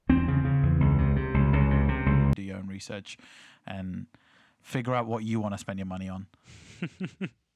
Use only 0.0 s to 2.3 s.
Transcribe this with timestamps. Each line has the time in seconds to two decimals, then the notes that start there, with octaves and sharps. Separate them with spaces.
0.09 E2 C4
0.28 C#3
0.45 C#3
0.63 E2
0.80 C#2
0.98 C3
1.16 C3
1.34 C#2
1.53 C#2
1.71 C3
1.88 C3
2.06 C#2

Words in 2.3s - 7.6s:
do your own research and figure out what you want to spend your money on.